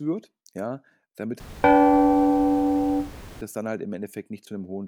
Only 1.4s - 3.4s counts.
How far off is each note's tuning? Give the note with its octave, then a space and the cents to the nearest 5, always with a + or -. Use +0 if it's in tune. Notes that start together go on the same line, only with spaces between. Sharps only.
D4 -25 B4 +0 G5 -25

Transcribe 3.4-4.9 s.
das dann halt im Endeffekt nicht zu einem hohen